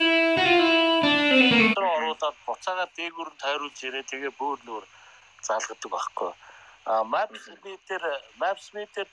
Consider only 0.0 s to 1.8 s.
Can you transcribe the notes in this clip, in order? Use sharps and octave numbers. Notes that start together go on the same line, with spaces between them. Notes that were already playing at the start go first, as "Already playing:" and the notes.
Already playing: E4
F#4
F4
E4
D4
C4
B3
A#3
A3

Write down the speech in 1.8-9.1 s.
руу оруулаад буцаагаа дээгүүр нь тойруулж ирээ тэгээ бүүр нүүр заалгадаг байхгүй. А Maps дээр Maps дээр